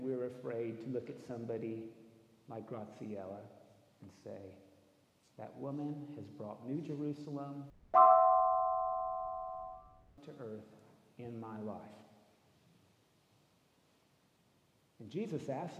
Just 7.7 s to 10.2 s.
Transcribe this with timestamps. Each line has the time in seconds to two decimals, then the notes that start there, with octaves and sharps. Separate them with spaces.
7.94 E5 F#5 C6 D6 E6